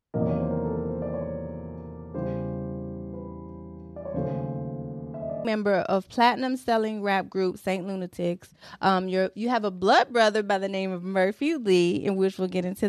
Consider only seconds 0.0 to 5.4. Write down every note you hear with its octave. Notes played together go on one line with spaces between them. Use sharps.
E2 C3 D#3 F#3 A#3 D#5
D5
C#5
C5
A#4
A4
A#4
C5
D5
C#5
E2 C#3 E3 G3 C5
B4
D5
C#5
D#2 C#3 F#3 A3 C5
E5
D#5
D5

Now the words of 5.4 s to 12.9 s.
member of platinum selling rap group St. Lunatics. Um, you're you have a blood brother by the name of Murphy Lee, in which we'll get into